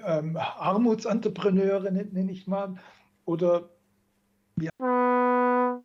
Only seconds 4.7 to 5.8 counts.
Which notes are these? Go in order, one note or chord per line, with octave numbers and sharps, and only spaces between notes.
B3